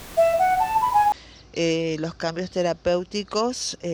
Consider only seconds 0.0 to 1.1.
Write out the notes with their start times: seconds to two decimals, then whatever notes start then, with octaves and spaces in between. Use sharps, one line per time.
0.17 E5
0.39 F#5
0.60 A5
0.82 B5
0.94 G#5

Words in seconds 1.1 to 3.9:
Eh, los cambios terapéuticos